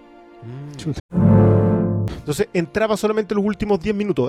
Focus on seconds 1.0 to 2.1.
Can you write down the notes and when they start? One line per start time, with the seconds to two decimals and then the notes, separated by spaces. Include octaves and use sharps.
1.14 G#1 G#2 D3 F3 F#3 A3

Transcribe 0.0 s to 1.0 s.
Mm.